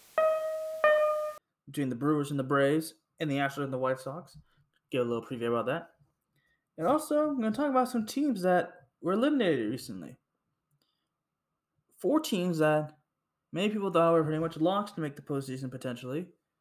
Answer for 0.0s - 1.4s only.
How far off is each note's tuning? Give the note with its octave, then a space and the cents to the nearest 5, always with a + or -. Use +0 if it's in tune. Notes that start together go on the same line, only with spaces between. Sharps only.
D#5 +25
D#5 -40